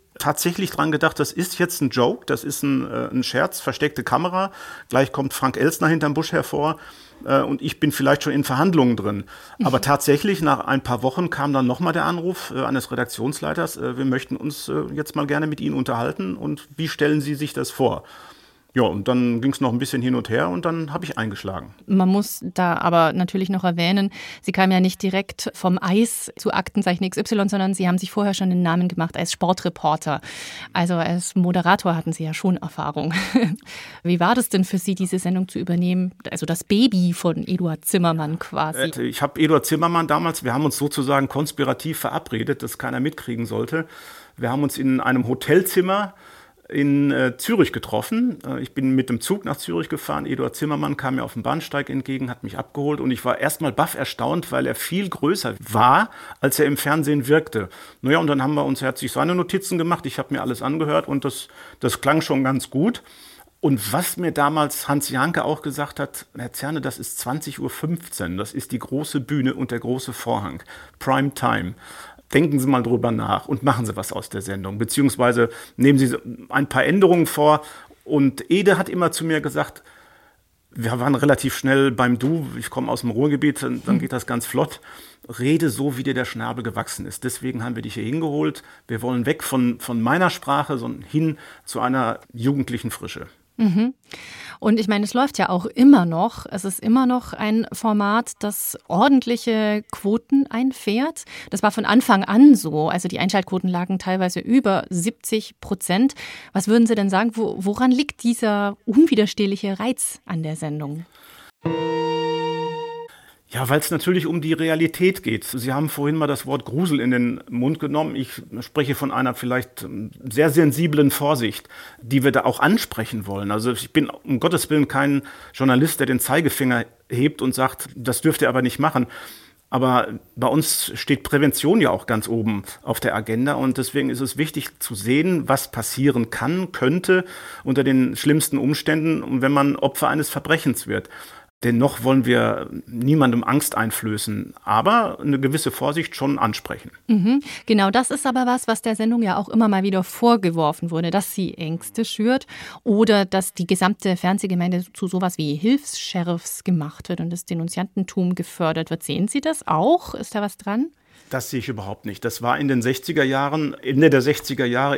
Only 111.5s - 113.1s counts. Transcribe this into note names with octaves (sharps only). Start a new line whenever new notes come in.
E3 A#4 A#5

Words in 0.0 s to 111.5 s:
tatsächlich dran gedacht, das ist jetzt ein Joke, das ist ein, äh, ein Scherz, versteckte Kamera. Gleich kommt Frank Elsner hinterm Busch hervor äh, und ich bin vielleicht schon in Verhandlungen drin. Aber tatsächlich nach ein paar Wochen kam dann nochmal der Anruf äh, eines Redaktionsleiters, äh, wir möchten uns äh, jetzt mal gerne mit Ihnen unterhalten und wie stellen Sie sich das vor? Ja, und dann ging es noch ein bisschen hin und her und dann habe ich eingeschlagen. Man muss da aber natürlich noch erwähnen, Sie kamen ja nicht direkt vom Eis zu Aktenzeichen XY, sondern Sie haben sich vorher schon den Namen gemacht als Sportreporter. Also als Moderator hatten Sie ja schon Erfahrung. Wie war das denn für Sie, diese Sendung zu übernehmen? Also das Baby von Eduard Zimmermann quasi. Äh, ich habe Eduard Zimmermann damals, wir haben uns sozusagen konspirativ verabredet, dass keiner mitkriegen sollte. Wir haben uns in einem Hotelzimmer in äh, Zürich getroffen. Äh, ich bin mit dem Zug nach Zürich gefahren. Eduard Zimmermann kam mir auf dem Bahnsteig entgegen, hat mich abgeholt und ich war erstmal baff erstaunt, weil er viel größer war, als er im Fernsehen wirkte. Naja, und dann haben wir uns herzlich seine Notizen gemacht. Ich habe mir alles angehört und das, das klang schon ganz gut. Und was mir damals Hans Janke auch gesagt hat, Herr Zerne, das ist 20.15 Uhr, das ist die große Bühne und der große Vorhang, Prime Time denken Sie mal drüber nach und machen Sie was aus der Sendung. Beziehungsweise nehmen Sie ein paar Änderungen vor. Und Ede hat immer zu mir gesagt, wir waren relativ schnell beim Du, ich komme aus dem Ruhrgebiet, dann hm. geht das ganz flott. Rede so, wie dir der Schnabel gewachsen ist. Deswegen haben wir dich hier hingeholt. Wir wollen weg von, von meiner Sprache, sondern hin zu einer jugendlichen Frische. Mhm. Und ich meine, es läuft ja auch immer noch. Es ist immer noch ein Format, das ordentliche Quoten einfährt. Das war von Anfang an so. Also die Einschaltquoten lagen teilweise über 70 Prozent. Was würden Sie denn sagen, wo, woran liegt dieser unwiderstehliche Reiz an der Sendung?